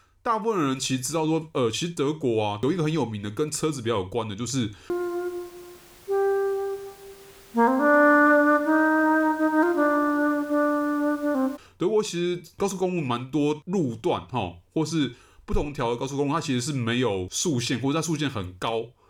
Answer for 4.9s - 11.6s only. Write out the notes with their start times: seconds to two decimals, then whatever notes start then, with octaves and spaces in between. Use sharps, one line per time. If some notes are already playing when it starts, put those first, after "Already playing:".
Already playing: F4
6.08 G4
7.55 A#3
7.67 C4
7.79 D4
8.65 D#4
9.39 D#4
9.51 D#4
9.63 F4
9.76 D4
10.49 D4
11.22 D4
11.35 C4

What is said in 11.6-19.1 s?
德国其实高速公路蛮多路段哈，或是不同条的高速公路，它其实是没有速限，或者它速限很高，